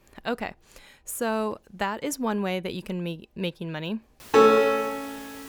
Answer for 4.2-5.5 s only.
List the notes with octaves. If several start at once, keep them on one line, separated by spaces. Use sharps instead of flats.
A3 C#4 A4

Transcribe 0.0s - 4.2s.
Okay, so that is one way that you can be making money.